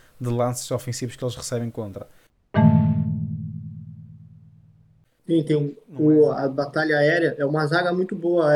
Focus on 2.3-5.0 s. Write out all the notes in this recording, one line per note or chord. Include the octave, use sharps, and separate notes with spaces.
G2 A#2 D#3 E3 G#3 A3